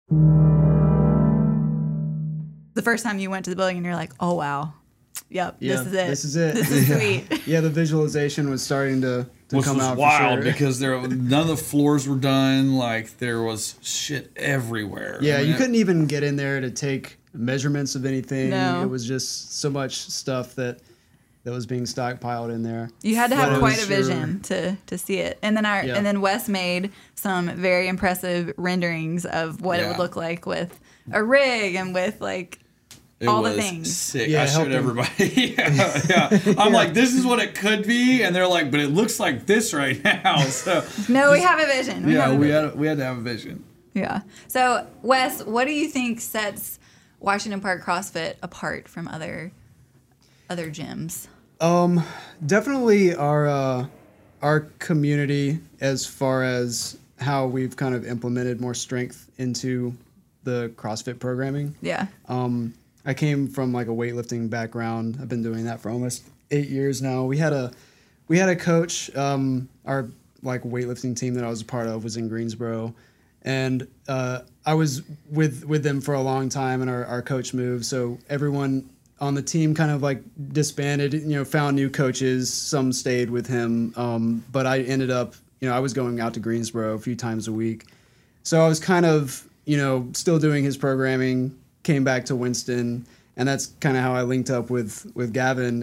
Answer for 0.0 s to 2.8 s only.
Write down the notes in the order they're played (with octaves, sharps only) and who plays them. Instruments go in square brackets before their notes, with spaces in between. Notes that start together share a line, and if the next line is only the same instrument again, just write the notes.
[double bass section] C#2 G3 A3 [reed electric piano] D#3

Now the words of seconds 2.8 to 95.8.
the first time you went to the building, and you're like, oh wow, yep, Yeah, this is it. this is it. This is sweet." Yeah, the visualization was starting to, to Which come was out. for wild sure. because there none of the floors were done. Like there was shit everywhere. Yeah, I mean, you it- couldn't even get in there to take measurements of anything. No. It was just so much stuff that that was being stockpiled in there. You had to have it quite was a sure- vision to to see it. And then our Yeah. and then Wes made some very impressive renderings of what it would look like with a rig and with like It all the things. Sick. Yeah, I showed everybody. yeah, yeah. I'm like, this is what it could be, and they're like, but it looks like this right now. So no, we have a vision. We have yeah, a we vision. had we had to have a vision. Yeah. So Wes, what do you think sets Washington Park CrossFit apart from other other gyms? Um, definitely our uh, our community as far as how we've kind of implemented more strength into the CrossFit programming. Yeah. Um, I came from like a weightlifting background. I've been doing that for almost eight years now. We had a we had a coach. Um, our like weightlifting team that I was a part of was in Greensboro, and uh, I was with with them for a long time. And our, our coach moved, so everyone on the team kind of like disbanded. You know, found new coaches. Some stayed with him, um, but I ended up. You know, I was going out to Greensboro a few times a week, so I was kind of you know, still doing his programming, came back to Winston, and that's kind of how I linked up with with Gavin.